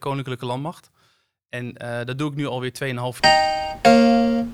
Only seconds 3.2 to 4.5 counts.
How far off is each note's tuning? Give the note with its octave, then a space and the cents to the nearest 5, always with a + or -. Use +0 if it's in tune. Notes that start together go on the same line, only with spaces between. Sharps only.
D#4 +0 G5 +0 A#5 +0
A#3 +0 C#5 -40 F5 -5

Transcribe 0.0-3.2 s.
Koninklijke Landmacht. En dat doe ik nu alweer 2,5